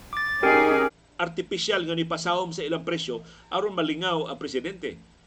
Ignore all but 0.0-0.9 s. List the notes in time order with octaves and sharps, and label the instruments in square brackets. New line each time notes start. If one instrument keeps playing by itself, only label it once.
[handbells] D6 A6
[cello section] C#4 D#4 G#4 [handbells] G4 A#4 G5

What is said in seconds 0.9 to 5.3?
artificial nga ni pasawom sa ilang presyo aron malingaw ang presidente.